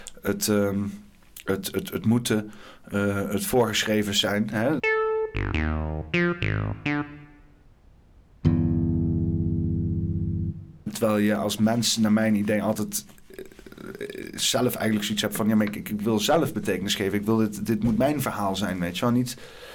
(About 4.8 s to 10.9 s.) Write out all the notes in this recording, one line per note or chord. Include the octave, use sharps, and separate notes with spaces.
A4
G1
D#2
F3
G#1
D3
G1 E2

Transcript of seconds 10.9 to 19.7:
Terwijl je als mens, naar mijn idee, altijd zelf eigenlijk zoiets hebt van... ja, maar ik, ik wil zelf betekenis geven. Ik wil dit, dit moet mijn verhaal zijn, weet je wel. Niet